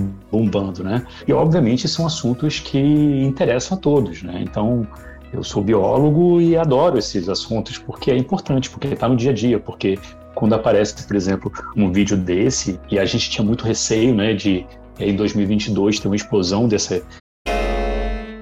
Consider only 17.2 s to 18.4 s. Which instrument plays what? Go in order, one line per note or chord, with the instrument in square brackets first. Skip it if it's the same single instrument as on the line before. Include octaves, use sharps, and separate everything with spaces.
[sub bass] F#1 [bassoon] C#2 [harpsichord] G#3 D#4 F4 [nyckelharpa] A3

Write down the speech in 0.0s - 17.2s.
bombando, né? E, obviamente, são assuntos que interessam a todos, né? Então, eu sou biólogo e adoro esses assuntos porque é importante, porque está no dia a dia, porque quando aparece, por exemplo, um vídeo desse, e a gente tinha muito receio, né, de em 2022 ter uma explosão desse,